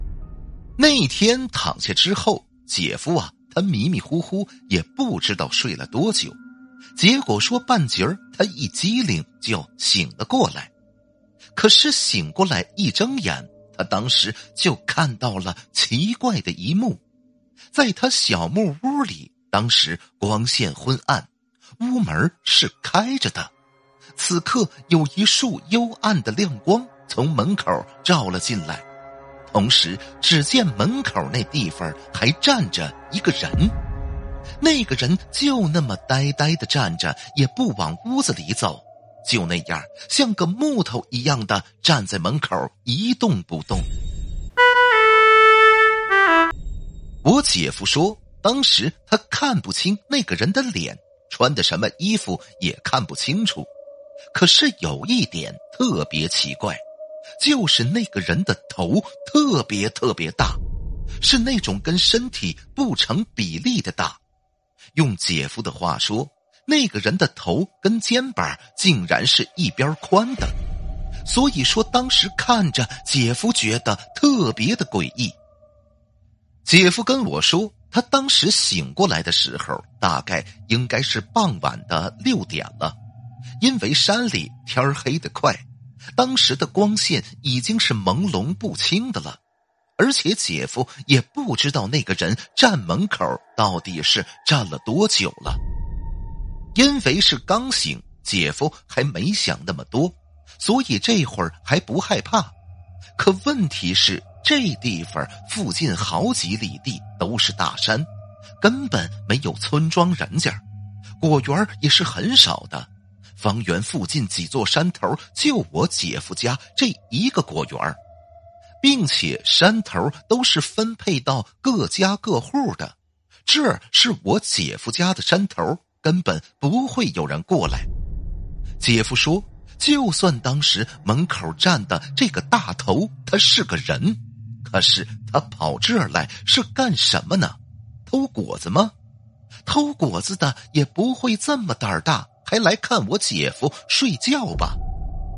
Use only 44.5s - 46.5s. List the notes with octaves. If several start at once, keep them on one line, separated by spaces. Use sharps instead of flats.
B4
B4
A4
G4
E4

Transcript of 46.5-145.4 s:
我姐夫说，当时他看不清那个人的脸，穿的什么衣服也看不清楚。可是有一点特别奇怪，就是那个人的头特别特别大，是那种跟身体不成比例的大。用姐夫的话说，那个人的头跟肩膀竟然是一边宽的。所以说，当时看着姐夫觉得特别的诡异。姐夫跟我说，他当时醒过来的时候，大概应该是傍晚的六点了，因为山里天黑的快，当时的光线已经是朦胧不清的了，而且姐夫也不知道那个人站门口到底是站了多久了，因为是刚醒，姐夫还没想那么多。所以这会儿还不害怕，可问题是这地方附近好几里地都是大山，根本没有村庄人家，果园也是很少的。方圆附近几座山头就我姐夫家这一个果园并且山头都是分配到各家各户的。这是我姐夫家的山头，根本不会有人过来。姐夫说，就算当时门口站的这个大头他是个人，可是他跑这儿来是干什么呢？偷果子吗？偷果子的也不会这么胆儿大，还来看我姐夫睡觉吧？